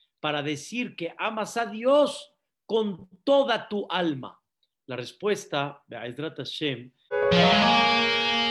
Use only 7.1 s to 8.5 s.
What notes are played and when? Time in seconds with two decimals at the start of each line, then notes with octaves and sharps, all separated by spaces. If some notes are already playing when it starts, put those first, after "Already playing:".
Already playing: G#4 B4 C#5
7.22 C#5
7.32 F3 F5
7.42 F#3 D#5
7.52 G#3
7.62 A#3 G#5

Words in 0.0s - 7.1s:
para decir que amas a Dios con toda tu alma? La respuesta, Hashem,